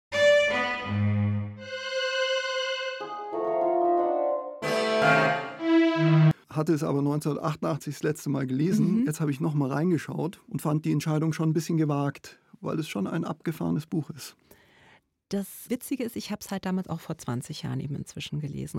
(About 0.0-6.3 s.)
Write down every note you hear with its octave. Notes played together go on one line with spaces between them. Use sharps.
D5
B3
G#2
C5 F#6
G#4
F3 A3 A#4 F#5
A#4 C#5
F4
D#4 E5
D4 C5 F#5
G3 A3 B3 E4
F#2 C3 D#3 F5
E4
D#3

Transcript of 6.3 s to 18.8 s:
Hatte es aber 1988 das letzte Mal gelesen. Mhm. Jetzt habe ich nochmal reingeschaut und fand die Entscheidung schon ein bisschen gewagt, weil es schon ein abgefahrenes Buch ist. Das Witzige ist, ich habe es halt damals auch vor 20 Jahren eben inzwischen gelesen.